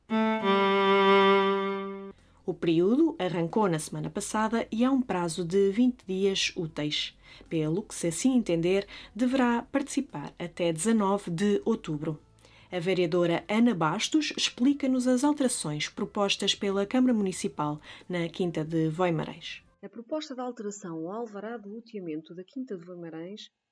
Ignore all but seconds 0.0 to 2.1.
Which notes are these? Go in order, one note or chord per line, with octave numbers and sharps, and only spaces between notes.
A3
G3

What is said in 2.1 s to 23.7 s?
O período arrancou na semana passada e há um prazo de 20 dias úteis, pelo que, se assim entender, deverá participar até 19 de outubro. A vereadora Ana Bastos explica-nos as alterações propostas pela Câmara Municipal na Quinta de Voimarães. A proposta de alteração ao alvará de loteamento da Quinta de Voimarães